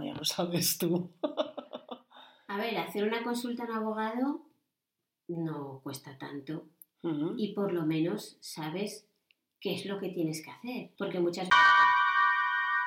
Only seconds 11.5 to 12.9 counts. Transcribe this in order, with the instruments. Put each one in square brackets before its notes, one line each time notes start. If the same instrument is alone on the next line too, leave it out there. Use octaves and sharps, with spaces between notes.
[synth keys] B5 C#6 D6 F#6 G6 A#6